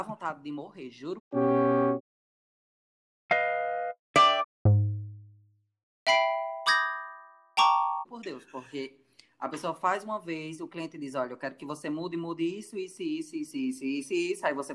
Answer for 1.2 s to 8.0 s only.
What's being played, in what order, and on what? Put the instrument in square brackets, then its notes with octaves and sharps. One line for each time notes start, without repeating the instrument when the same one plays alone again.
[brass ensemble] B2 C#4 F#4 G4
[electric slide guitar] B4 D#5 F5
[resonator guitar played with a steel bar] D5 [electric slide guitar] E5 G5
[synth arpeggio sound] G#2
[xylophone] E5 G5 B5 C7 D7
B5 D6 D#6 G6 G#6 A#6
G5 A5 A#5 C#6 D6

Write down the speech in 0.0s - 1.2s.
vontade de morrer, juro